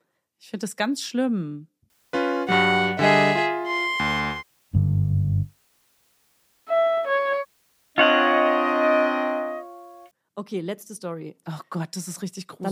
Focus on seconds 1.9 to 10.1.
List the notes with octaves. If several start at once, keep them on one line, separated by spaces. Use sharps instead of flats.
C#4 F4 B4
G2 F#3 G3 F#5
D3 G3 G#4 D#5 E5
F4
C6
D2
F#1 G2 D3
E5
C#5
C4 D4 F4 C#5 D#5 F#5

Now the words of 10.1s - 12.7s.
Okay, letzte Story. Oh Gott, das ist richtig gruselig.